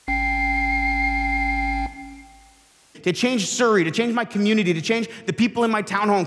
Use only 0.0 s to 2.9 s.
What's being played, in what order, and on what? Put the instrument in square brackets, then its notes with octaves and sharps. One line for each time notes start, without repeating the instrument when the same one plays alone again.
[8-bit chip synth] G#1 C#4 G5 [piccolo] C7